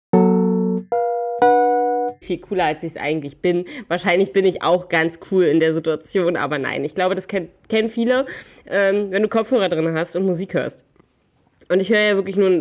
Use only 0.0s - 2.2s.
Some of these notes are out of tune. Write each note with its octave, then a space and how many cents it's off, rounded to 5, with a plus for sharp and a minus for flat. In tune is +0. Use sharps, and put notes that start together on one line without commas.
F#3 +0 A#3 +45 A4 +15
B4 -45 F5 +0
D4 +10 B4 -25 F#5 -15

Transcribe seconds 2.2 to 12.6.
viel cooler, als ich es eigentlich bin? Wahrscheinlich bin ich auch ganz cool in der Situation, aber nein, ich glaube, das kenn- kennen viele, ähm, wenn du Kopfhörer drin hast und Musik hörst. Und ich höre ja wirklich nur